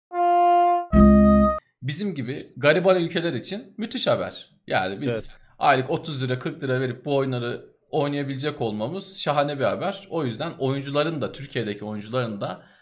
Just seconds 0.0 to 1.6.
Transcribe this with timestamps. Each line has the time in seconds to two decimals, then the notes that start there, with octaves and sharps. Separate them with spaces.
0.14 F4
0.93 C#2 C4 D#5